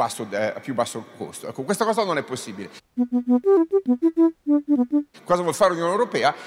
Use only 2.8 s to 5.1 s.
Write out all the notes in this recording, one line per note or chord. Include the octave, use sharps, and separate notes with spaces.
B3
B3
B3
G4
E4
G4
B3
E4
E4
D4
D4
B3
D4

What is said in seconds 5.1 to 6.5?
Cosa vuol fare l'Unione Europea?